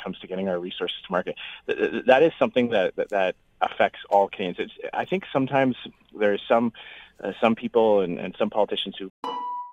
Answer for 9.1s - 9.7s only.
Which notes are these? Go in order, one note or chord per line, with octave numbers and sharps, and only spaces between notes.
B5